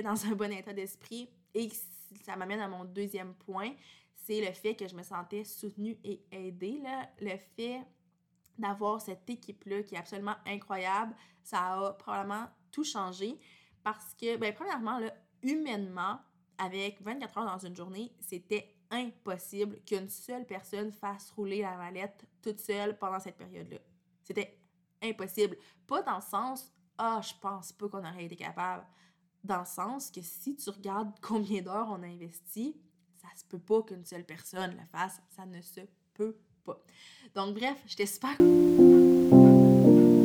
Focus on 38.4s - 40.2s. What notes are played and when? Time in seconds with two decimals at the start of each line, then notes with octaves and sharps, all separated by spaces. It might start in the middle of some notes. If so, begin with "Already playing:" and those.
Already playing: F3 D4 F4
38.78 F3 C4 F4
39.31 C3 G3 C4 F4
39.84 F3 A#3 D4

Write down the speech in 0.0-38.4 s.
dans un bon état d'esprit. Et ça m'amène à mon deuxième point, c'est le fait que je me sentais soutenue et aidée. Là. Le fait d'avoir cette équipe-là qui est absolument incroyable, ça a probablement tout changé parce que, ben, premièrement, là, humainement, avec 24 heures dans une journée, c'était impossible qu'une seule personne fasse rouler la mallette toute seule pendant cette période-là. C'était impossible. Pas dans le sens, ah, je pense pas qu'on aurait été capable. Dans le sens que si tu regardes combien d'heures on a investi, ça se peut pas qu'une seule personne le fasse. Ça ne se peut Donc, bref, j'étais super